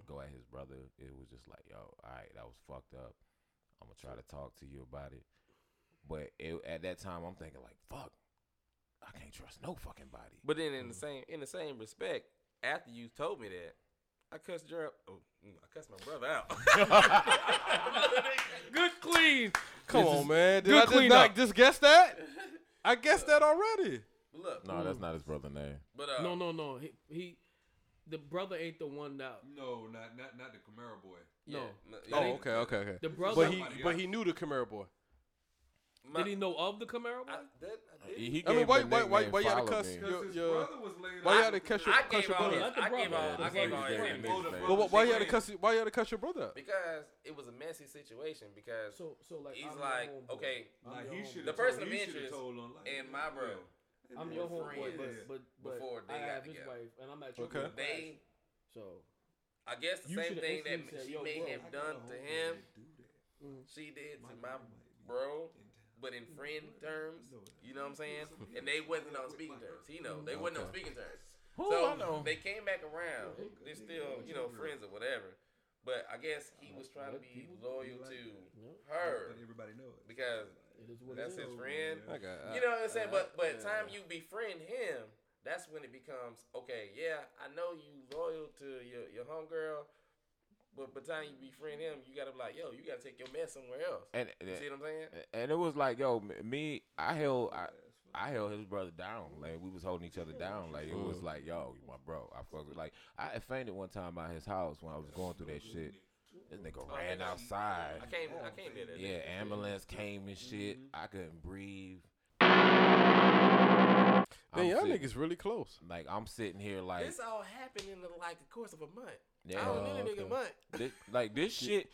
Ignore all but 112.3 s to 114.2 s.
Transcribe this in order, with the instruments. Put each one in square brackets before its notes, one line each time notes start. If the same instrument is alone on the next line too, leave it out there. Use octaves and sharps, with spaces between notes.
[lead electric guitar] C2 F#3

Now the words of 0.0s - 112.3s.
go at his brother. It was just like, yo, all right, that was fucked up. I'm gonna try to talk to you about it. But it, at that time, I'm thinking like, fuck, I can't trust no fucking body. But then in the same in the same respect, after you told me that, I cussed Gerald. Oh, mm, I cussed my brother out. Good clean. Come This on, is man. Did good I just cleanup. not just guess that? I guessed that already. But look, No, that's not his brother name. but uh, No, no, no. He, he the brother ain't the one that. No, not not not the Camaro boy. No. no, Oh, okay, okay, okay. The brother. But he, but he knew the Camaro boy. My- did he know of the Camaro? boy? I, that, I, did. He, he I mean, gave why, the why, why, nickname why you had to cuss Me. your, Because his your brother was laying why you out had to cuss your, I cuss your brother? his, Let the I gave all. I gave all his Yeah, enemies. yeah, the man. brother But why you had to cuss? Why you had to cuss your brother? because it was a messy situation. Because So, so like he's I'm like, okay, Like he The person told, of he shoulda interest on like and my bro. I'm your were homeboy, but but but before they I got have his together. wife, and I'm at your Okay. okay. they, So I guess the same thing that she may have done to him, that do that. she did to my bro, but in friend terms, you know what I'm saying? And they wasn't on speaking terms. He know they wasn't on speaking terms. Who I So know? they came back around. They're still, you know, friends or whatever. But I guess he was trying to be loyal to her Let everybody know it. because it is what that's his friend. You know what I'm saying? But but time you befriend him, that's when it becomes okay. Yeah, I know you loyal to your your homegirl, but by the time you befriend him, you gotta be like, yo, you gotta take your mess somewhere else. And, You see what I'm saying? and it was like, yo, me, I held, I, I held his brother down. Like we was holding each other down. Like it was like, yo, you my bro. I fuck with. Like I fainted one time by his house when I was going through that shit. This nigga oh, ran outside. I came I came there Yeah, day. ambulance came and mm-hmm. shit. I couldn't breathe.